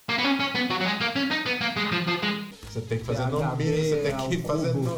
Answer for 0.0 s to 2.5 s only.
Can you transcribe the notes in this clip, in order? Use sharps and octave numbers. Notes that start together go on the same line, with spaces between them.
A#3
B3
C#4
C#4
B3
F#3
F#3
G#3
A#3
C#4
D#4
B3
A#3
G#3
F3
F3
G#3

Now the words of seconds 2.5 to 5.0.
Você tem que fazer no mínimo, você tem que fazer cubo.